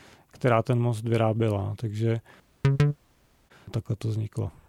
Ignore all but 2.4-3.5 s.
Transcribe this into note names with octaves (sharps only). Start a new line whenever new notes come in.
C#3
D3